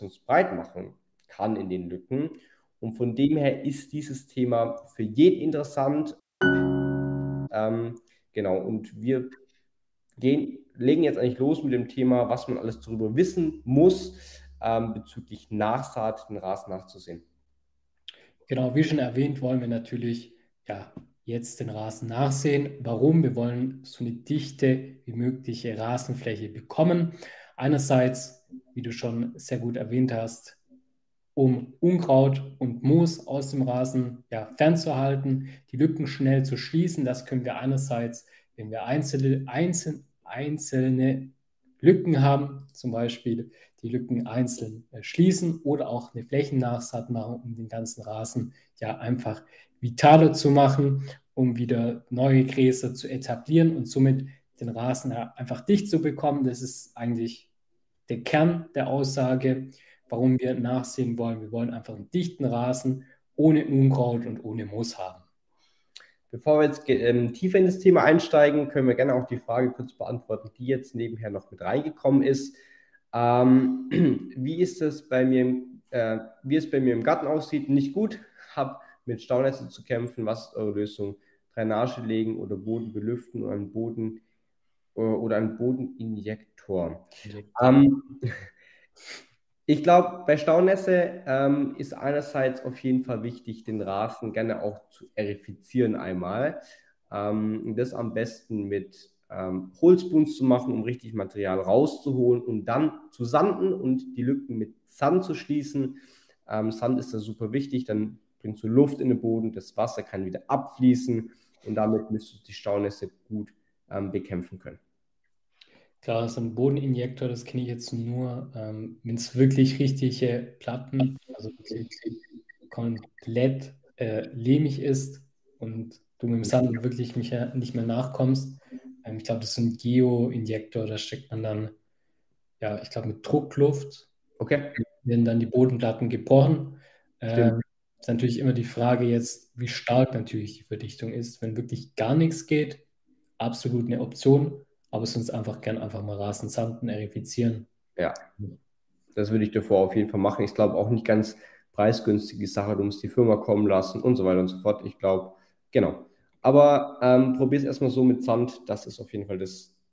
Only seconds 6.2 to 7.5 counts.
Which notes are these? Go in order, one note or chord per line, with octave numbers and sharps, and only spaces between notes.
C#2 C#3 F#3 F#6